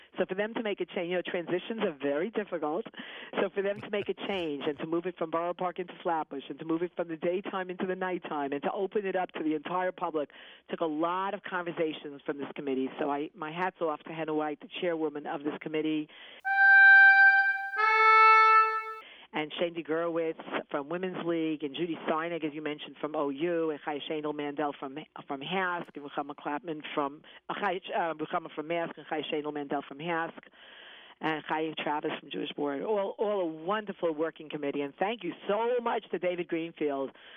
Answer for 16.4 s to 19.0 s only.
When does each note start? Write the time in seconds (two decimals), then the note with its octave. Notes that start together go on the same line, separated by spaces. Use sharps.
16.46 G5
17.78 A4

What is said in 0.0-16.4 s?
So for them to make a change, you know, transitions are very difficult. So for them to make a change and to move it from Borough Park into Flatbush and to move it from the daytime into the nighttime and to open it up to the entire public took a lot of conversations from this committee. So I my hats off to Hannah White, the chairwoman of this committee